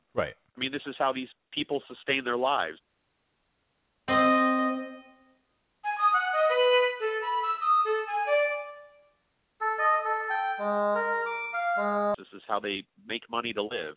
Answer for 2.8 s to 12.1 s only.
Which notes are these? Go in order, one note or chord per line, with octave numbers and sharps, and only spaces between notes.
C4 D#5
G#5
D#6
F#5
D#5
B4
A4
B5
E6
D#6
A4
G#5
D5
A4
D#5
A4
G5
G#3
A#4
D6
F5
G#3